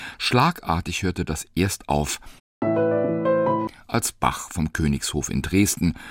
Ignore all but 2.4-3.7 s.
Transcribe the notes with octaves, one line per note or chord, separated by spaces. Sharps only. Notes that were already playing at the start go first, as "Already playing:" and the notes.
A2 E3 E5
B4
D5
A2 E3
C5
A2 E3 B5